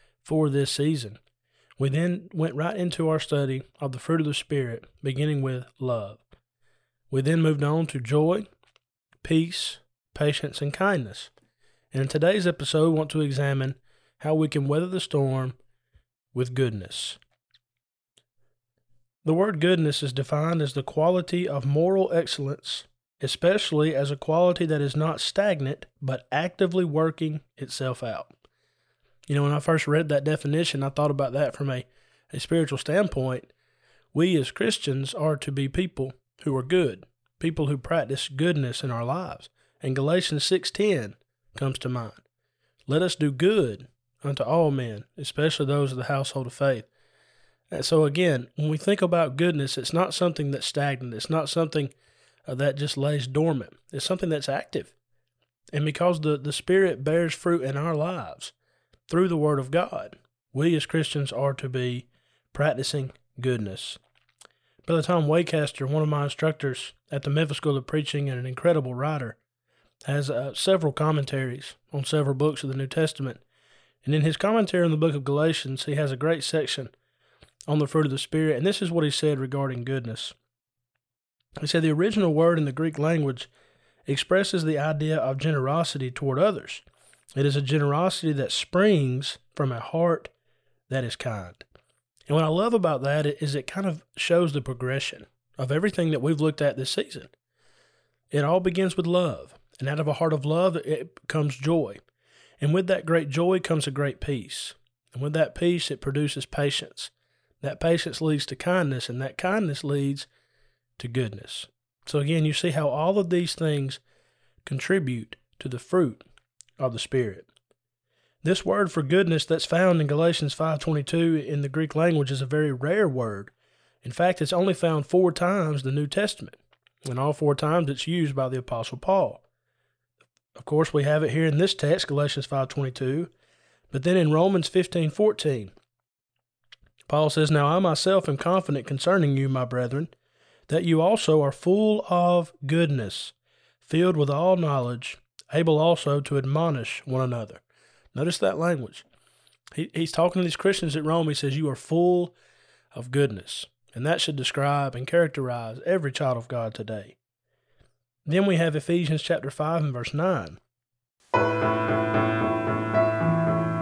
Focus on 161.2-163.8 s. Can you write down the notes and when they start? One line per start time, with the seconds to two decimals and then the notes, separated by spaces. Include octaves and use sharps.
161.34 A2 B4
161.61 A2
161.88 A2
162.14 A2
162.41 A2
162.67 A2
162.93 A2 E5
163.20 E3
163.47 A2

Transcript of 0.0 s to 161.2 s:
for this season. We then went right into our study of the fruit of the Spirit, beginning with love. We then moved on to joy, peace, patience, and kindness. And in today's episode, we want to examine how we can weather the storm with goodness. The word goodness is defined as the quality of moral excellence especially as a quality that is not stagnant but actively working itself out. You know, when I first read that definition, I thought about that from a, a spiritual standpoint. We as Christians are to be people who are good, people who practice goodness in our lives. And Galatians 6:10 comes to mind. Let us do good unto all men, especially those of the household of faith. And so again, when we think about goodness, it's not something that's stagnant. It's not something that just lays dormant. It's something that's active. And because the, the Spirit bears fruit in our lives through the Word of God, we as Christians are to be practicing goodness. Brother Tom Wacaster, one of my instructors at the Memphis School of Preaching and an incredible writer, has uh, several commentaries on several books of the New Testament. And in his commentary on the book of Galatians, he has a great section on the fruit of the Spirit. And this is what he said regarding goodness. He said the original word in the Greek language expresses the idea of generosity toward others. It is a generosity that springs from a heart that is kind. And what I love about that is it kind of shows the progression of everything that we've looked at this season. It all begins with love, and out of a heart of love, it comes joy. And with that great joy comes a great peace. And with that peace, it produces patience. That patience leads to kindness, and that kindness leads to goodness. So again, you see how all of these things contribute to the fruit of the Spirit. This word for goodness that's found in Galatians 5:22 in the Greek language is a very rare word. In fact, it's only found 4 times the New Testament, and all 4 times it's used by the apostle Paul. Of course, we have it here in this text, Galatians 5:22, but then in Romans 15:14, Paul says, "Now I myself am confident concerning you, my brethren, that you also are full of goodness, filled with all knowledge, able also to admonish one another. Notice that language. He, he's talking to these Christians at Rome. He says, You are full of goodness. And that should describe and characterize every child of God today. Then we have Ephesians chapter 5 and verse 9.